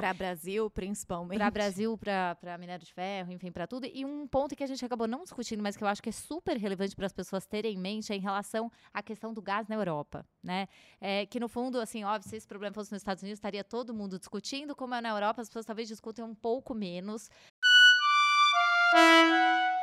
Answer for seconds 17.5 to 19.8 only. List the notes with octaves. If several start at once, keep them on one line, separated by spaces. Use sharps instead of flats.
F#6
D6
F5
E4
F#5